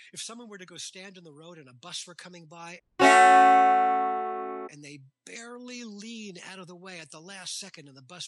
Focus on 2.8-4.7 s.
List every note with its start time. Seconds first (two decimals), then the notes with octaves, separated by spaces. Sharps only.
2.99 A3 C#4 F#4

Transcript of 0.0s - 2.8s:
if someone were to go stand in the road and a bus were coming by